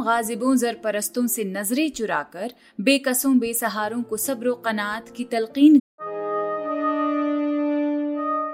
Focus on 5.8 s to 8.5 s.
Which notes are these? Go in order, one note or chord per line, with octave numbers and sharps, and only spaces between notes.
G#2 E3 G#4 D#5
D4
D#5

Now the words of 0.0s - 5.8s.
गाजिबों जर परस्तों से नज़रें चुराकर, बेकसों, बेसहारों को सब्र कनात की तलकीन